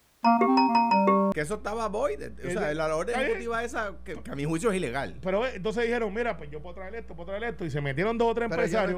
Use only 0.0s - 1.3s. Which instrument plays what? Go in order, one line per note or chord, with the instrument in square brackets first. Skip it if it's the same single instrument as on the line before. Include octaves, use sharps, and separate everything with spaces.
[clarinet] A#3 [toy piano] A#5
[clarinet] A#3 [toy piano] G4
[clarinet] C4
[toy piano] A#5
[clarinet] A#3
[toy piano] A#5
[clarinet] G3 [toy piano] A#5
[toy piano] G4